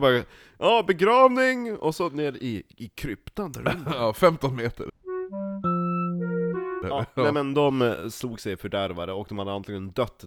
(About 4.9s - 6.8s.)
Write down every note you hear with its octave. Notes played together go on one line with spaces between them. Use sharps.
F#4
G3
F3 E6
A#4
F4 F#4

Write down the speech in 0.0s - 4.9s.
bara, ja begravning, och så ner i, i kryptan där under. Ja, 15 meter?